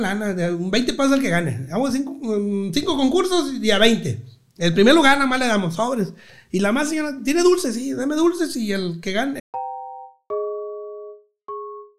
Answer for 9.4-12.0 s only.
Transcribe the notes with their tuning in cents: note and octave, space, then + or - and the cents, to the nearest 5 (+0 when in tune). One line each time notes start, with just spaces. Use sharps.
C5 -45 G5 +0 A#5 +0
G#4 +10 D#5 +0 C#6 +30
G#4 +0 C#6 -15